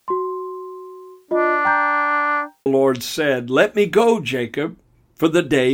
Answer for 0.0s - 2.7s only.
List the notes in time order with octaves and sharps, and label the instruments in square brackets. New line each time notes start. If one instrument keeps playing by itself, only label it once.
[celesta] F#4 C6
[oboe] D4 [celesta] F4 D#5
[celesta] G5 A#5 G6